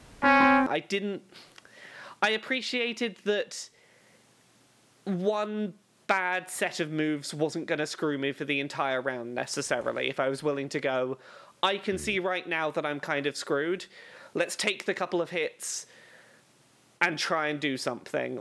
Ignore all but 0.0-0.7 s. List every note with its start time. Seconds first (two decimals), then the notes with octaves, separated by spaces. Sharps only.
0.23 C4 C#4
0.40 C4